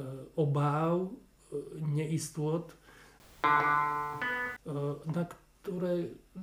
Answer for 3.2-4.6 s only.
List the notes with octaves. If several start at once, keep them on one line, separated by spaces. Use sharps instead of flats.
D3
D3
B3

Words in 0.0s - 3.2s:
obáv, neistôt,